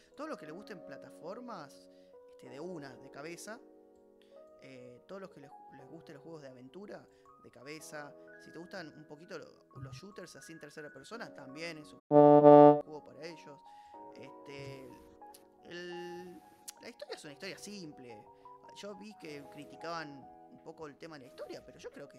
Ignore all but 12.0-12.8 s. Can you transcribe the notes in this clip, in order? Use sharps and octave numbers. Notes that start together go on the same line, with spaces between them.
D3
D3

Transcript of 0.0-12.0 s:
Todo lo que le gusten plataformas, este, de una, de cabeza. Eh, todos los que les, gusten los juegos de aventura, de cabeza. Si te gustan un poquito lo- los shooters así en tercera persona, también es un